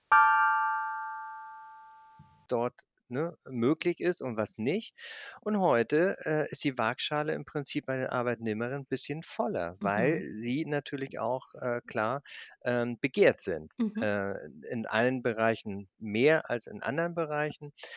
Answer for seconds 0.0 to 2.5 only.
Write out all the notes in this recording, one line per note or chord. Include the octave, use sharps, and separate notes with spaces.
A5 D6 F6 G6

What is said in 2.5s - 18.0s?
dort, ne, möglich ist und was nicht. Und heute, äh, ist die Waagschale im Prinzip bei den Arbeitnehmerinnen bisschen voller, weil Mhm. sie natürlich auch, äh, klar, ähm, begehrt sind, Mhm. äh, in allen Bereichen mehr als in anderen Bereichen.